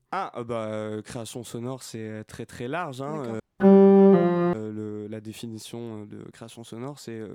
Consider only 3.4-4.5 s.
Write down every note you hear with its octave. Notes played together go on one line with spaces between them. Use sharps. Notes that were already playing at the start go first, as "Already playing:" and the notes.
G3
F3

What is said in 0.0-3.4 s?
Ah, euh, bah, euh, création sonore, c'est très très large. Hein.